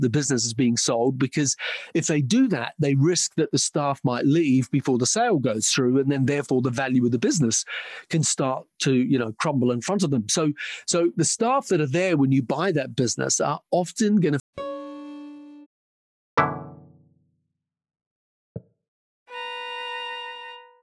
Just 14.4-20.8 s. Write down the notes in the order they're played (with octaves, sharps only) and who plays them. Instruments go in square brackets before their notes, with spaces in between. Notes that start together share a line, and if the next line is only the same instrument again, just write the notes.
[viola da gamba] D4 [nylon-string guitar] C#5
[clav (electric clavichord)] F#2 B2 D3 E3 E4
[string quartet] B4 A#5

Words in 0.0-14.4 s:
the business is being sold because if they do that, they risk that the staff might leave before the sale goes through. And then therefore the value of the business can start to, you know, crumble in front of them. So, so the staff that are there when you buy that business are often going to